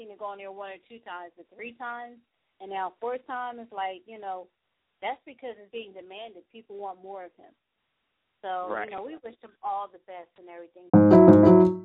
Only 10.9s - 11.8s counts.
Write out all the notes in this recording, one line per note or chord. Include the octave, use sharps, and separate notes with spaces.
G#2
F#3 E4
G#2
F#3 E4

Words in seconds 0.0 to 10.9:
thing to go on there one or two times, but three times and now fourth time is like, you know, that's because it's being demanded. People want more of him. So, Right. you know, we wish him all the best and everything